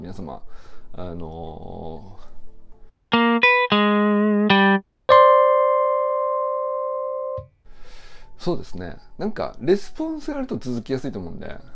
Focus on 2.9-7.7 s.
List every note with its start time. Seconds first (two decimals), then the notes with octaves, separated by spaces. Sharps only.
3.13 A#3
3.43 B4
3.72 G#3
4.50 G3
5.09 C5 D5 C6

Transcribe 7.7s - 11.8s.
そうですねなんかレスポンスがあると続きやすいと思うんで